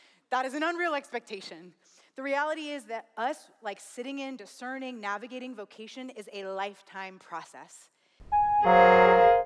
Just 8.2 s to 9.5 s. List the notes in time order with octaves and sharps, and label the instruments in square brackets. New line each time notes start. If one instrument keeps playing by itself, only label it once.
[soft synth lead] G#5
[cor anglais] F#3 [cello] G#4 C5 [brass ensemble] A#4 [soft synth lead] F5